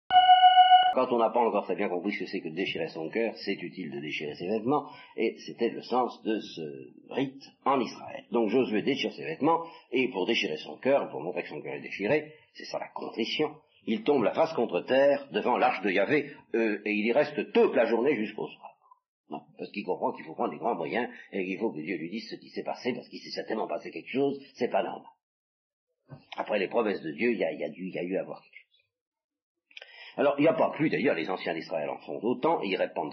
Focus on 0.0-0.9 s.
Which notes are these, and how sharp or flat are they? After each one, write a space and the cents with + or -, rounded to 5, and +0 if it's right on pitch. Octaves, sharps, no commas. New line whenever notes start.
F#5 -20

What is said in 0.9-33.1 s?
quand on n'a pas encore très bien compris ce que c'est que déchirer son cœur, c'est utile de déchirer ses vêtements, et c'était le sens de ce rite en Israël. Donc Josué déchire ses vêtements, et pour déchirer son cœur, pour montrer que son cœur est déchiré, c'est ça la contrition, il tombe la face contre terre devant l'arche de Yahvé, euh, et il y reste toute la journée jusqu'au soir. Non, parce qu'il comprend qu'il faut prendre des grands moyens, et qu'il faut que Dieu lui dise ce qui s'est passé, parce qu'il s'est certainement passé quelque chose, c'est pas normal. Après les promesses de Dieu, il y a, y a, y a eu à avoir quelque chose. Alors, il n'y a pas plus, d'ailleurs, les anciens d'Israël en font autant, et ils répandent